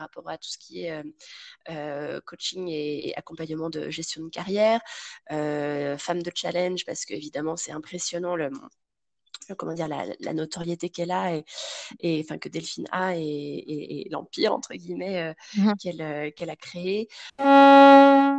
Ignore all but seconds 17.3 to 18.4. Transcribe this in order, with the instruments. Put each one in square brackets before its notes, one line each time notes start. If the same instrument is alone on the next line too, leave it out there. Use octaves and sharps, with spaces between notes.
[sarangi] C#4